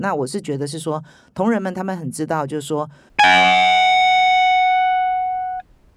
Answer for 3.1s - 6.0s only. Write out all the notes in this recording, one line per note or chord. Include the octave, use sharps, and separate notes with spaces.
F#5 G#5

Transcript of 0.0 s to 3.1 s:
那我是觉得是说，同仁们他们很知道，就是说。